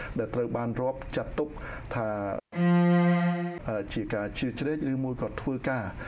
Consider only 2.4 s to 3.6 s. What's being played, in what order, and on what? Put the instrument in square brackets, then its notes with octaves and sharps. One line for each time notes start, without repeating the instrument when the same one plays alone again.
[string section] F3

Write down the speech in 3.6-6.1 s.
ជាការជ្រៀតជ្រែកឬមួយក៏ធ្វើការ